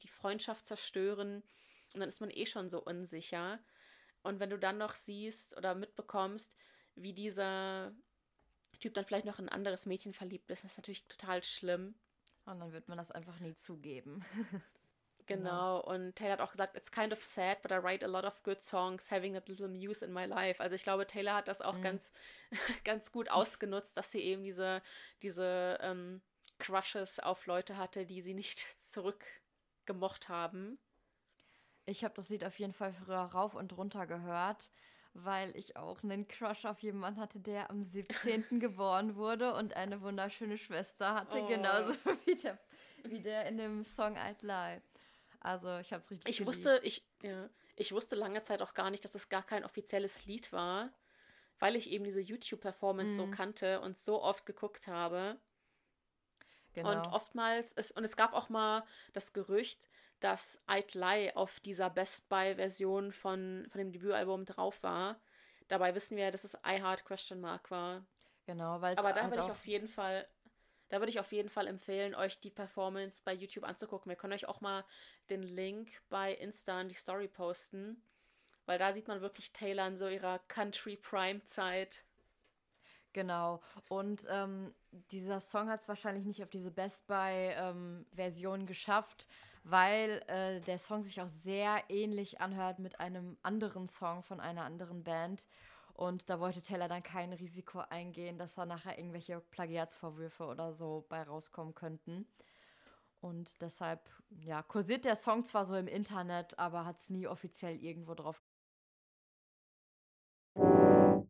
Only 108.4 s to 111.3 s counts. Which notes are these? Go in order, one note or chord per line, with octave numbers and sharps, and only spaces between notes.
A1 G2 B2 F#3 G3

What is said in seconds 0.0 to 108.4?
die Freundschaft zerstören. Und dann ist man eh schon so unsicher. Und wenn du dann noch siehst oder mitbekommst, wie dieser Typ dann vielleicht noch in ein anderes Mädchen verliebt ist, das ist natürlich total schlimm. Und dann wird man das einfach nie zugeben. Genau. genau, und Taylor hat auch gesagt, it's kind of sad, but I write a lot of good songs, having that little muse in my life. Also ich glaube, Taylor hat das auch mhm. ganz, ganz gut ausgenutzt, dass sie eben diese, diese ähm, Crushes auf Leute hatte, die sie nicht zurückgemocht haben. Ich habe das Lied auf jeden Fall früher rauf und runter gehört weil ich auch einen Crush auf jemanden hatte, der am 17. geboren wurde und eine wunderschöne Schwester hatte, oh. genauso wie der, wie der in dem Song I'd Lie. Also ich habe es richtig Ich geliebt. wusste, ich, ja, ich wusste lange Zeit auch gar nicht, dass es gar kein offizielles Lied war, weil ich eben diese YouTube-Performance mhm. so kannte und so oft geguckt habe. Genau. Und oftmals, es, und es gab auch mal das Gerücht, dass I'd Lie auf dieser Best Buy-Version von, von dem Debütalbum drauf war. Dabei wissen wir, dass es I Heart Question Mark war. Genau, weil Aber da halt würde ich auf jeden Fall, da würde ich auf jeden Fall empfehlen, euch die Performance bei YouTube anzugucken. Wir können euch auch mal den Link bei Insta in die Story posten. Weil da sieht man wirklich Taylor in so ihrer Country Prime Zeit. Genau. Und ähm, dieser Song hat es wahrscheinlich nicht auf diese Best Buy-Version ähm, geschafft, weil äh, der Song sich auch sehr ähnlich anhört mit einem anderen Song von einer anderen Band. Und da wollte Taylor dann kein Risiko eingehen, dass da nachher irgendwelche Plagiatsvorwürfe oder so bei rauskommen könnten. Und deshalb, ja, kursiert der Song zwar so im Internet, aber hat es nie offiziell irgendwo drauf